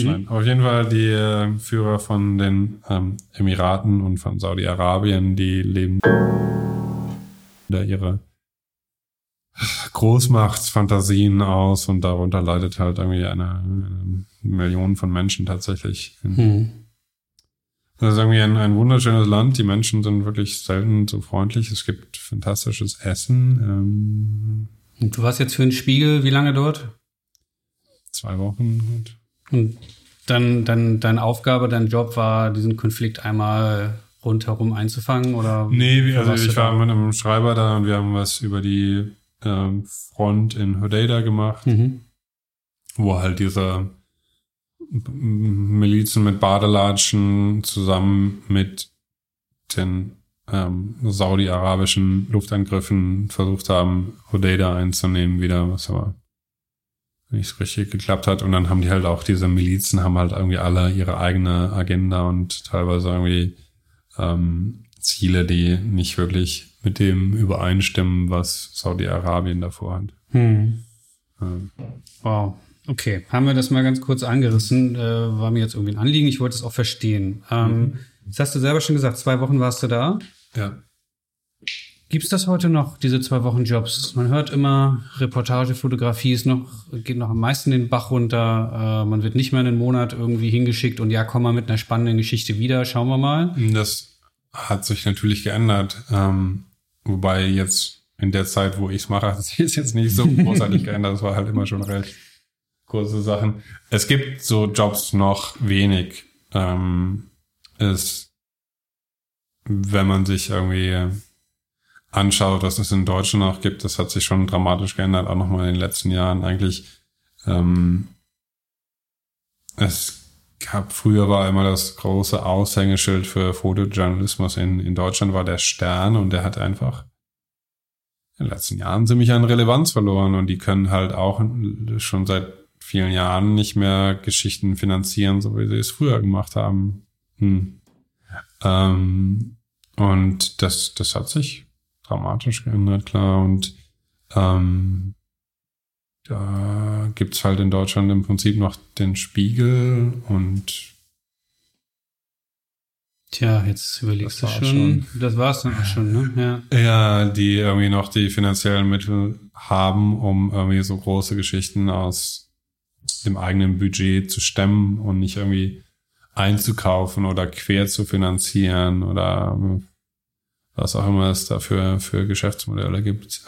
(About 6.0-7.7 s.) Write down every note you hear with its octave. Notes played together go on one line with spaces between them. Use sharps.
D#1 F#3 A3 A#4 G6 G#6